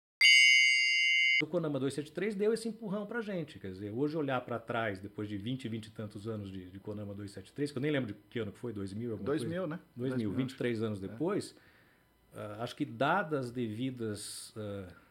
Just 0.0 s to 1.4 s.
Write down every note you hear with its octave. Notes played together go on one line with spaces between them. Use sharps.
C7 C#7 F7 F#7